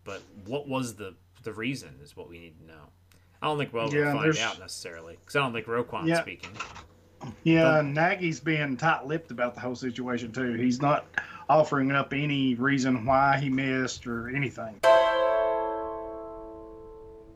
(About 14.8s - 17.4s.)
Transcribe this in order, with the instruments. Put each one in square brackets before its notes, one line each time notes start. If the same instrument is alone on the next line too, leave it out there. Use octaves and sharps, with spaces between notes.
[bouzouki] E4 A4 C5 C#5